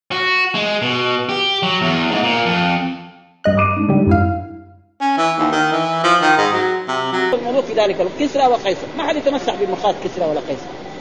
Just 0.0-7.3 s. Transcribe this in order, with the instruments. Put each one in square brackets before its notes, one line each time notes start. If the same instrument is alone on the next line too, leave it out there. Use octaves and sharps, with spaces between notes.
[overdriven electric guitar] F#4
G#3
B2
G4
F#3
E2
G#2
A#2
F2
[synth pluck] G2 D#5 F#6
[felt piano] D6 D#7
G#2 D4
[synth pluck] D3 G3
F#2 E4 F5
[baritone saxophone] C#4
E3
D#2
D#3
E3
F3
D#3
G#2
F#3
C3
F#3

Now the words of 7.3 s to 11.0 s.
الملوك في ذلك كسرى وقيصر. ما حد يتمسح بمخاط كسرى ولا قيصر.